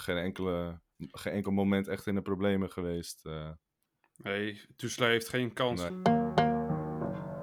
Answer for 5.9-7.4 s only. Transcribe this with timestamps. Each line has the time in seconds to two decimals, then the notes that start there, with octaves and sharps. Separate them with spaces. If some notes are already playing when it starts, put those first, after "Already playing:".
Already playing: F#3
6.06 D#2 A#3
6.37 D#2 A#3
6.70 D#3
7.02 F#1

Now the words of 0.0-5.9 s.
Geen, enkele, geen enkel moment echt in de problemen geweest. eh. Nee, Tussela heeft geen kans Nee.